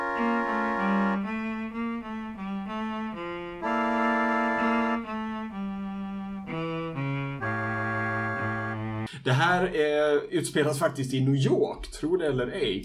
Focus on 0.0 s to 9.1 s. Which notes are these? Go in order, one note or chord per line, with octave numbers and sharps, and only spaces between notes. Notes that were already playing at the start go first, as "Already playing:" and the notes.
Already playing: C#4 F4 A#4
A#3
A3
G3
A3
A#3
A3
G3
A3
F3
A#3 E4 A4 D5 F5
A#3
A3
G3
E3
C#3
A2 G4 C#5 F5
A2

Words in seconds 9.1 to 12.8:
Det här eh, utspelas faktiskt i New York, tro det eller ej.